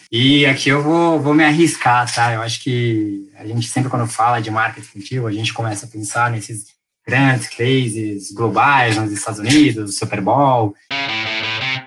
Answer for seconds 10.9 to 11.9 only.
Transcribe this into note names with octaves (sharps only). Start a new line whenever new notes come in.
C#3
A2
A2
A2
C3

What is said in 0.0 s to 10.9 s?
E aqui eu vou, vou me arriscar, tá? Eu acho que a gente sempre quando fala de marketing esportivo, a gente começa a pensar nesses grandes cases globais nos Estados Unidos, Super Bowl,